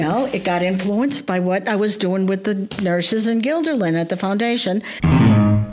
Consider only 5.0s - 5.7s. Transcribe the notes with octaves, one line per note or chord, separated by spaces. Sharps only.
E2
C3
A2
G#2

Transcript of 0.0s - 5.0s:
Well, it got influenced by what I was doing with the nurses in Guilderland at the foundation.